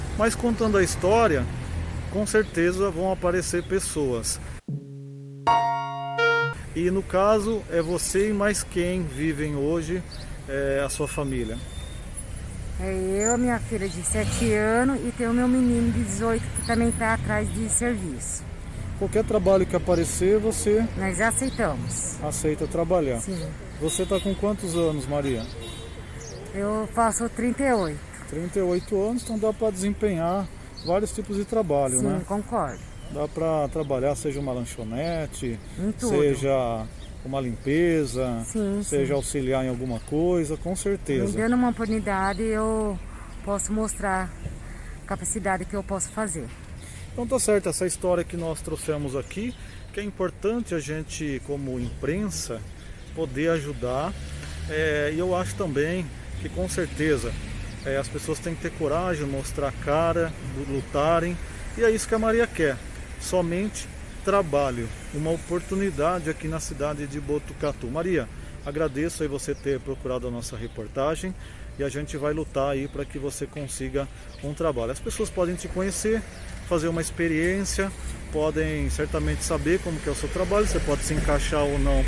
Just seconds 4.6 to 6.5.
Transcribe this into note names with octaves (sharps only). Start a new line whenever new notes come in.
C#3
F5 A#5 C#6
A#4